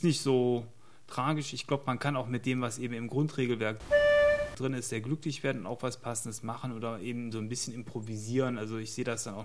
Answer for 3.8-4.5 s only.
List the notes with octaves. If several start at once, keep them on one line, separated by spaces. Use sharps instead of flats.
D5